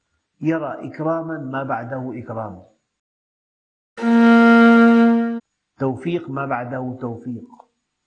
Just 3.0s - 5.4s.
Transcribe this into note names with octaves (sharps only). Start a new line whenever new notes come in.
A#3